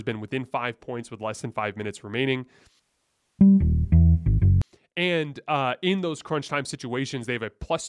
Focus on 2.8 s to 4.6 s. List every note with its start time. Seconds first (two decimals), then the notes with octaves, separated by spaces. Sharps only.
3.41 G3
3.60 D#1
3.92 E2
4.26 G#1
4.42 F#1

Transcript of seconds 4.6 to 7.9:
And uh, in those crunch time situations, they have a plus